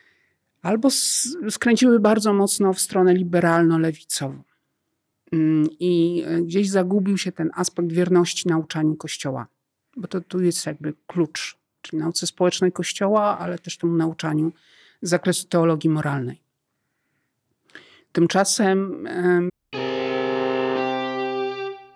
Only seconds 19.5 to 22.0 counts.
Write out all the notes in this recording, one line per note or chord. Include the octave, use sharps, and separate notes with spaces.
C3 G#4 A#4
G4